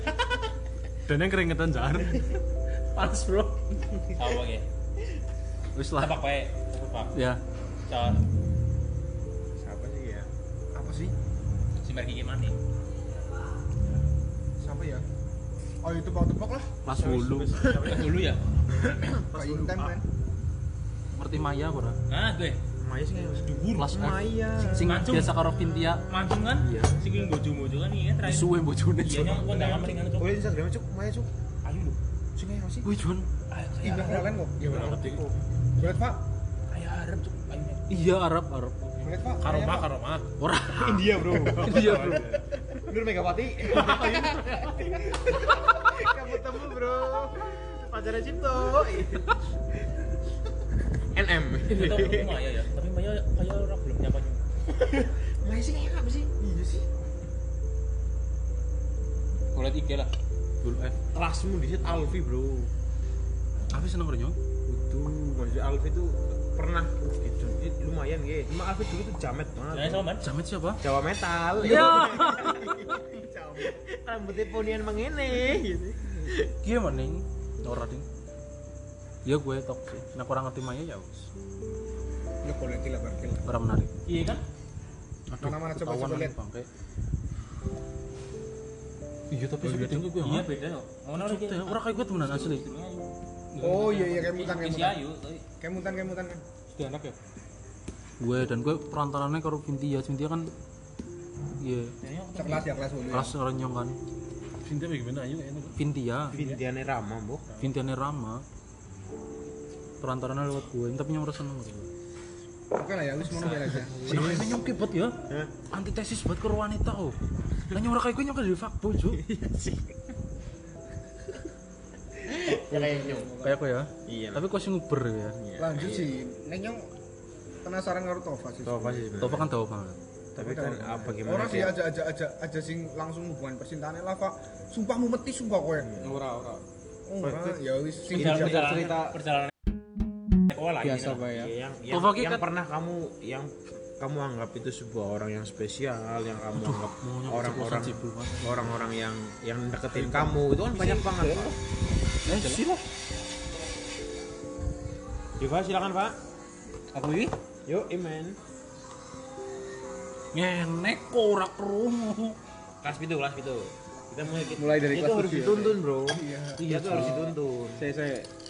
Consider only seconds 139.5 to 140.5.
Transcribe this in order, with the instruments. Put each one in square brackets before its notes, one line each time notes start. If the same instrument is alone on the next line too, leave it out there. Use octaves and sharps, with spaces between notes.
[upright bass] G#3
G#3
F#3